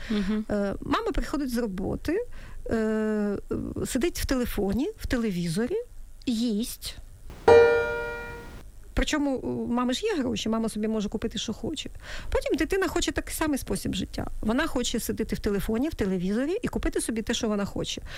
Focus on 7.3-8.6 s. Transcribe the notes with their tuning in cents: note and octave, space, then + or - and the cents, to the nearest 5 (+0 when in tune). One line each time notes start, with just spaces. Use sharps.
A#4 +20 D5 +25 G5 -5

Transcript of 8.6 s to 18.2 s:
Причому у мами ж є гроші, мама собі може купити, що хоче. Потім дитина хоче такий самий спосіб життя. Вона хоче сидіти в телефоні, в телевізорі і купити собі те, що вона хоче.